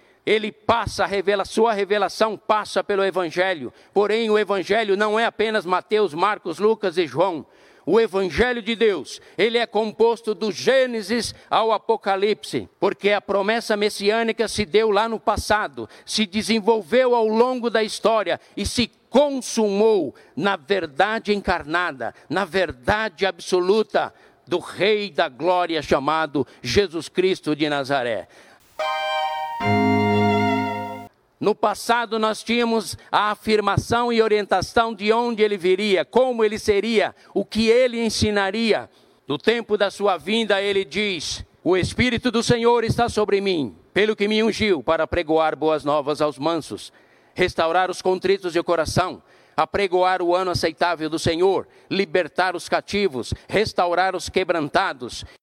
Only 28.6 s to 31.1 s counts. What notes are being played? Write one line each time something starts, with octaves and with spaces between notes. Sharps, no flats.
D#5 G5 A#5 C6
G#2 C4 F5